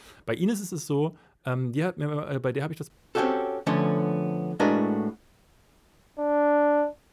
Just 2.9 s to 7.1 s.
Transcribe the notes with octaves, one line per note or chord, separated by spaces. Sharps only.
C4 C#4 E4 F#4 G4 A4
D3 F3 A3 B3 C#4
A2 G#3 D4 F#4 A#4 B4
D4